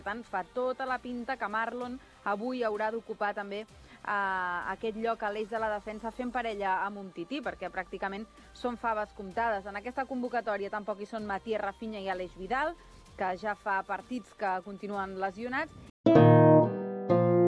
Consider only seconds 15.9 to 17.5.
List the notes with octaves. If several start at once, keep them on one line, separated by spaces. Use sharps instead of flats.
E4
A#2 D#3 D#4
G3 B3
A#2 F3 F4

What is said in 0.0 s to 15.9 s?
tant fa tota la pinta que Marlon avui haurà d'ocupar també eh, aquest lloc a l'eix de la defensa fent parella amb Umtiti, perquè pràcticament són faves comptades. En aquesta convocatòria tampoc hi són Matías Rafinha i Aleix Vidal, que ja fa partits que continuen lesionats,